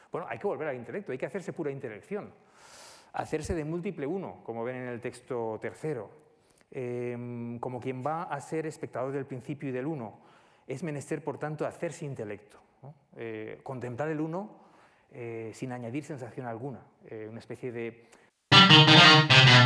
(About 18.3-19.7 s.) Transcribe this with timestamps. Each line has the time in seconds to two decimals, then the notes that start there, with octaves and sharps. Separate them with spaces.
18.52 G3
18.70 D#3
18.88 D#3
18.96 F3
19.04 D#3
19.30 C3
19.47 B2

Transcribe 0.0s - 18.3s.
Bueno, hay que volver al intelecto, hay que hacerse pura intelección, hacerse de múltiple uno, como ven en el texto tercero, em, como quien va a ser espectador del principio y del uno. Es menester, por tanto, hacerse intelecto, eh, contemplar el uno eh, sin añadir sensación alguna, eh, una especie de